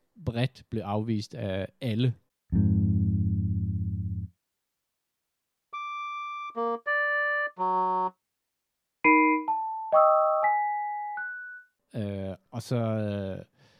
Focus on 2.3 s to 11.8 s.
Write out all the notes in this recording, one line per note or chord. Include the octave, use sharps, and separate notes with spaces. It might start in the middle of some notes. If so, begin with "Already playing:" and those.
F2 G#2
D6
A#3
D5
F#3
D#4 A#4 B5 C7 D7 D#7
A5
D#5 G5 C#6 D#6 E6
G#5 B6
F#6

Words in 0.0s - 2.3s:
bredt blev afvist af alle.